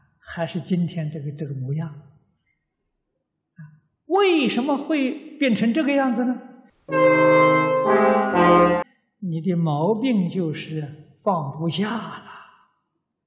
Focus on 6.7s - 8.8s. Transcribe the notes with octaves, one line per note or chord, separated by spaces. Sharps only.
C3 D#3 A4 C5
G#3 A3 C4 G4
D2 G#2 F3